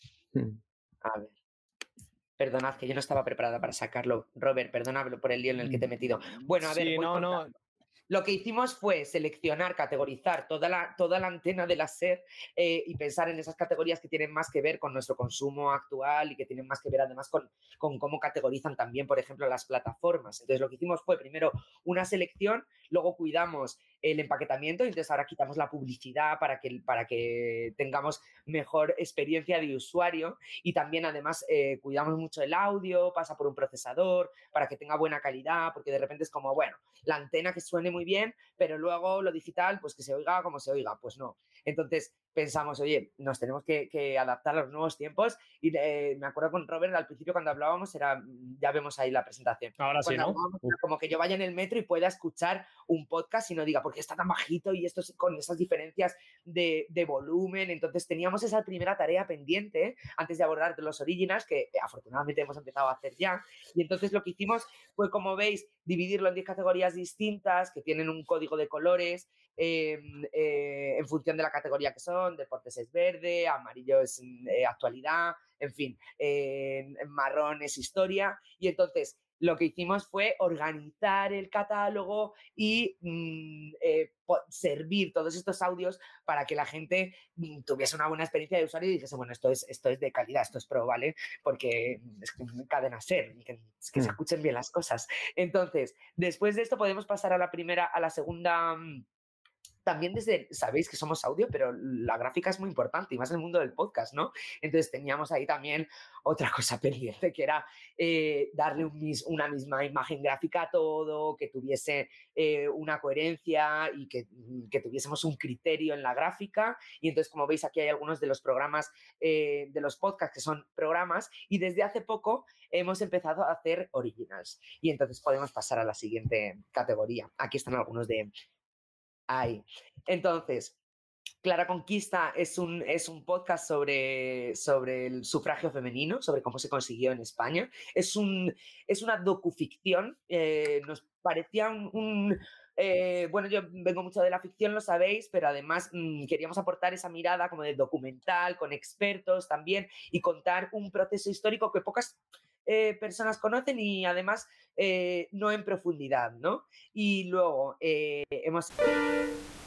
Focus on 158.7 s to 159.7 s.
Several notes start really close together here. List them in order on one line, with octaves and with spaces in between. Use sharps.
D5 B4 A#4 D4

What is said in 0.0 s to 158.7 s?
Hmm. A ver. Perdonad, que yo no estaba preparada para sacarlo. Robert, perdónalo por el lío en el que te he metido. Bueno, a ver. Sí, no, no, lo que hicimos fue seleccionar, categorizar toda la, toda la antena de la SER eh, y pensar en esas categorías que tienen más que ver con nuestro consumo actual y que tienen más que ver además con, con cómo categorizan también, por ejemplo, las plataformas. Entonces, lo que hicimos fue primero una selección, luego cuidamos el empaquetamiento, entonces ahora quitamos la publicidad para que, para que tengamos mejor experiencia de usuario y también además eh, cuidamos mucho el audio, pasa por un procesador para que tenga buena calidad, porque de repente es como, bueno, la antena que suene muy bien, pero luego lo digital, pues que se oiga como se oiga, pues no. Entonces, pensamos, oye, nos tenemos que, adaptar a los nuevos tiempos. Y eh, me acuerdo con Robert al principio cuando hablábamos, era, ya vemos ahí la presentación. Ahora sí, ¿no? Como que yo vaya en el metro y pueda escuchar un podcast y no diga, ¿por qué está tan bajito? Y esto con esas diferencias de, volumen. Entonces teníamos esa primera tarea pendiente antes de abordar los originals, que eh, afortunadamente hemos empezado a hacer ya. Y entonces lo que hicimos fue, como veis, dividirlo en 10 categorías distintas que tienen un código de colores em, eh, en función de la categoría que son deportes es verde, amarillo es eh, actualidad, en fin, marrón es historia. Y entonces lo que hicimos fue organizar el catálogo y mm, eh, servir todos estos audios para que la gente mm, tuviese una buena experiencia de usuario y dijese, bueno, esto es, esto es de calidad, esto es pro, ¿vale? Porque es que cadena ser, que, que se mm. escuchen bien las cosas. Entonces, después de esto podemos pasar a la primera, a la segunda también desde, sabéis que somos audio, pero la gráfica es muy importante y más en el mundo del podcast, ¿no? Entonces teníamos ahí también otra cosa pendiente que era eh, darle una misma imagen gráfica a todo, que tuviese eh, una coherencia y que, tuviésemos un criterio en la gráfica. Y entonces, como veis, aquí hay algunos de los programas eh, de los podcasts que son programas y desde hace poco hemos empezado a hacer originals. Y entonces podemos pasar a la siguiente categoría. Aquí están algunos de hay. Entonces, Clara Conquista es un, es un podcast sobre, sobre el sufragio femenino, sobre cómo se consiguió en España. Es, un, es una docuficción. Eh, nos parecía un, eh, bueno, yo vengo mucho de la ficción, lo sabéis, pero además mm, queríamos aportar esa mirada como de documental, con expertos también, y contar un proceso histórico que pocas eh, personas conocen y además eh, no en profundidad, ¿no? Y luego eh, hemos